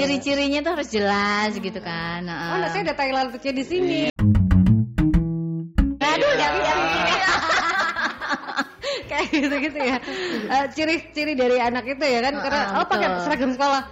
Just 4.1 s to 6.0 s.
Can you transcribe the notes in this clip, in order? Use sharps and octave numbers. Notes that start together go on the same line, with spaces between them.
G#2
F#2
F#2
A2
D#3
E3
C#4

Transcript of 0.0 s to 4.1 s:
ciri-cirinya tuh harus jelas gitu kan. Oh, nah, saya ada Thailand di sini.